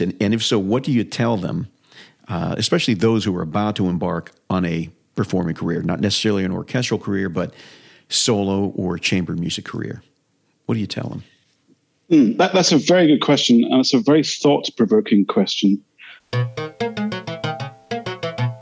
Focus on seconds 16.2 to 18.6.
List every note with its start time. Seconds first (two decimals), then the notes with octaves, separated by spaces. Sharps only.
16.33 B2
16.57 D#3
16.80 A#3
16.97 G#3
17.12 F#3
17.27 E3
17.44 D#3
17.60 C#3
17.91 A#3
18.06 F#3
18.23 E3
18.38 B2